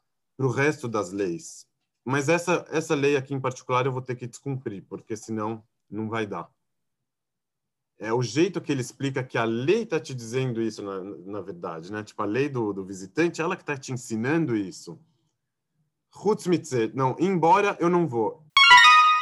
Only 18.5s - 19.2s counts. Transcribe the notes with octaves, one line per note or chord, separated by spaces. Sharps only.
C#6
F6
B5
A#6
D#6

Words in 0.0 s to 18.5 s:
para o resto das leis. Mas essa, essa lei aqui em particular eu vou ter que descumprir, porque senão não vai dar. É o jeito que ele explica que a lei está te dizendo isso, na, na verdade, né? Tipo, a lei do, do visitante, ela que está te ensinando isso. Hutzmitze, não, embora eu não vou.